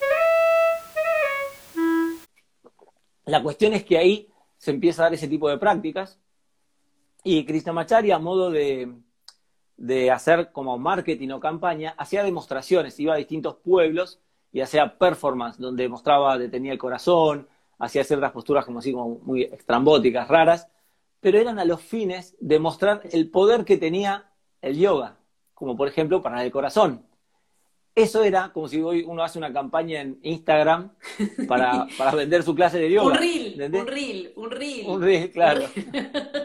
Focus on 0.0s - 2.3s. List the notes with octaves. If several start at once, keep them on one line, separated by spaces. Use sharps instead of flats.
C#5
D#5
E5
D#5
E5
D#5
C#5
E4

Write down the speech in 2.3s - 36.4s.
la cuestión es que ahí se empieza a dar ese tipo de prácticas y Krishnamacharya, a modo de, de hacer como marketing o campaña, hacía demostraciones, iba a distintos pueblos y hacía performance, donde mostraba, detenía el corazón, hacía ciertas posturas como así, como muy estrambóticas, raras, pero eran a los fines de mostrar el poder que tenía el yoga, como por ejemplo para el corazón. Eso era como si hoy uno hace una campaña en Instagram para, para vender su clase de yoga. un reel, un reel, un reel. Un reel, claro.